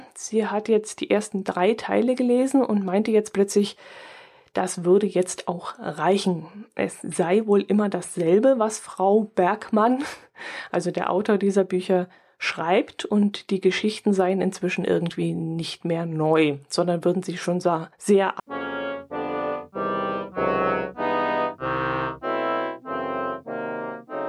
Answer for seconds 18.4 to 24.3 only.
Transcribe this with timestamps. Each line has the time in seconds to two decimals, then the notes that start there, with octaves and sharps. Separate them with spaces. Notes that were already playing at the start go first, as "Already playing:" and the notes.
18.48 F2 C#3 F#3 A#3 C#4
19.10 F2 D3 G3 B3 D4
19.73 E2 C3 D#3 G3
20.35 C#2 C3 D#3 F#3
20.97 G2 E3 G#3 B3 D#4
21.59 C2 C3 D#3
22.22 B2 F#3 A3 C4 E4
22.84 F#2 C#3 E3 A3 C4
23.46 C3 D#3 F#3 A#3
24.09 C#3 F#3 A3 C4 D#4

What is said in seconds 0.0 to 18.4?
Sie hat jetzt die ersten drei Teile gelesen und meinte jetzt plötzlich, das würde jetzt auch reichen. Es sei wohl immer dasselbe, was Frau Bergmann, also der Autor dieser Bücher, schreibt und die Geschichten seien inzwischen irgendwie nicht mehr neu, sondern würden sich schon sehr